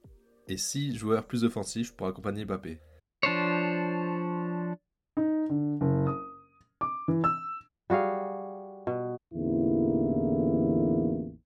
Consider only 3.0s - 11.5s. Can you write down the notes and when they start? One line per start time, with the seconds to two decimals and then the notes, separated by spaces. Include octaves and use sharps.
3.23 F3 D4 C5 C#5
5.17 D#4
5.49 D3
5.81 F#1
6.07 D#6
6.81 D6
7.08 E3
7.24 E6
7.90 G3 F#4 G#4 F5
8.87 B2
9.34 A1 E2 D3 A#3 D#4 E4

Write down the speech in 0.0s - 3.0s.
et 6 joueurs plus offensifs pour accompagner Mbappé.